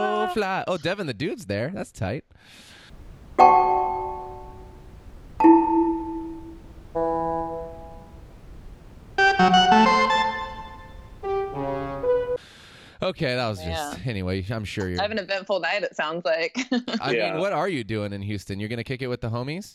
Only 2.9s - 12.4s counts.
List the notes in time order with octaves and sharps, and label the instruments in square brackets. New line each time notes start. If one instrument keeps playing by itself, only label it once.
[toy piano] F#4 D5 F#5 G5 A5 C#6
E4 A5
[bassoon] E3
[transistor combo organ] G4
F#3
F#5
A3
C5
A5
[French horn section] G4
C#3
B4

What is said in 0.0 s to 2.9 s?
so fly. Oh, Devin the dude's there. That's tight.